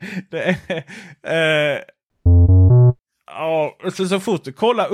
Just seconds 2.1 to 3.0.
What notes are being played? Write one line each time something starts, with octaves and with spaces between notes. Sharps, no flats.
F2
F#2
B2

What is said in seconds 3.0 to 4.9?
ja, så, så fort du kollar